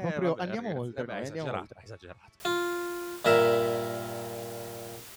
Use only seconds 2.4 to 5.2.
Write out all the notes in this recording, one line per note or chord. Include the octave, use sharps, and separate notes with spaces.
F4
G2 A#2 A#4 E5